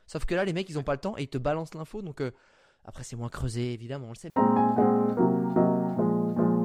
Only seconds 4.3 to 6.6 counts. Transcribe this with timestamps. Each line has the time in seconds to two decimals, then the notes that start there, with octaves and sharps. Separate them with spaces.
4.36 A#2 G#3 C4 A#5
4.56 G#5
4.76 A#2 G#3 C4 F#5
5.17 C3 F#3 A#3
5.56 C3 F#3 A#3 D#5
5.96 A#2 F3 G#3
6.36 A#2 F3 G#3